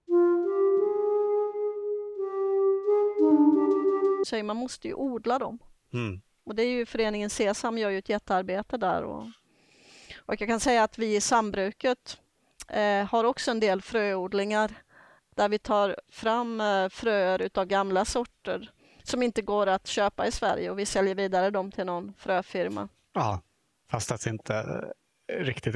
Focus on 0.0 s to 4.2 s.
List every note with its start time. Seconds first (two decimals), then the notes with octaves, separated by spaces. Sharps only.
0.09 F4
0.44 G4
0.78 G#4
2.17 G4
2.85 G#4
3.20 D#4
3.31 D4
3.54 G4
3.72 G4
3.89 G4
4.06 G4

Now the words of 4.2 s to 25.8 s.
säger, man måste ju odla dem. Mm. Och det är ju föreningen Sesam gör ju ett jättearbete där. Och, och jag kan säga att vi i sambruket eh, har också en del fröodlingar där vi tar fram eh, fröer utav gamla sorter som inte går att köpa i Sverige och vi säljer vidare dem till någon fröfirma. Ja, fast att det inte riktigt